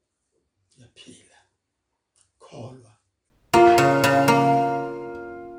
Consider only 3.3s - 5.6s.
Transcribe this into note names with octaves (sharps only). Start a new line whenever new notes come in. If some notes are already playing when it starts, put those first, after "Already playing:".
A#3 F4
C#3
C#3
A#3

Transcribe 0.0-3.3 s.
yaphila kholwa